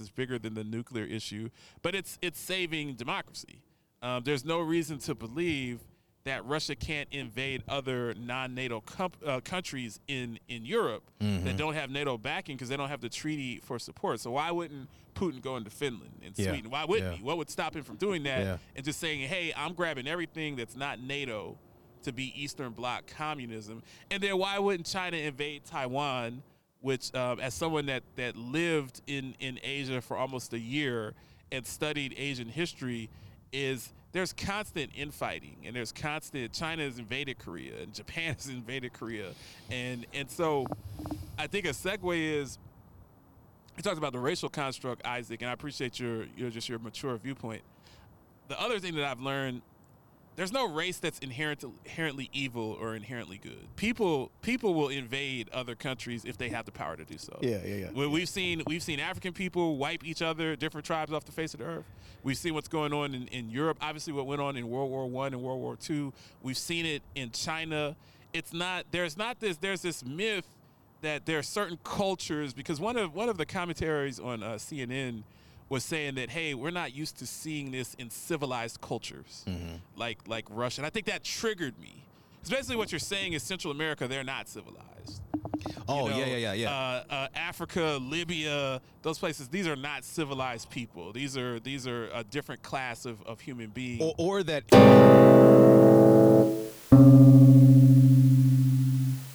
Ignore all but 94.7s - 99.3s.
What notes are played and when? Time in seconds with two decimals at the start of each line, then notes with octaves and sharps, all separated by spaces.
94.72 A2 C3 E3 G3 G#3
96.92 C3 C#4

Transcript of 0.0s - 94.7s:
It's bigger than the nuclear issue, but it's it's saving democracy. Um, there's no reason to believe that Russia can't invade other non-NATO com- uh, countries in in Europe Mm-hmm. that don't have NATO backing because they don't have the treaty for support. So why wouldn't Putin go into Finland and Yeah. Sweden? Why wouldn't Yeah. he? What would stop him from doing that Yeah. and just saying, "Hey, I'm grabbing everything that's not NATO to be Eastern Bloc communism"? And then why wouldn't China invade Taiwan? Which, um, as someone that that lived in in Asia for almost a year and studied Asian history, is there's constant infighting and there's constant China has invaded Korea and Japan has invaded Korea, and and so I think a segue is he talks about the racial construct, Isaac, and I appreciate your your just your mature viewpoint. The other thing that I've learned, there's no race that's inherent, inherently evil or inherently good. People people will invade other countries if they have the power to do so. Yeah, yeah, yeah. We've seen we've seen African people wipe each other, different tribes off the face of the earth. We've seen what's going on in, in Europe. Obviously, what went on in World War One and World War Two. We've seen it in China. It's not there's not this there's this myth that there are certain cultures because one of one of the commentaries on uh, CNN was saying that hey we're not used to seeing this in civilized cultures like like Russia and I think that triggered me. It's basically what you're saying is Central America they're not civilized. Oh You know, yeah, yeah, yeah, yeah. Uh, uh, Africa, Libya, those places. These are not civilized people. These are these are a different class of, of human being. or, or that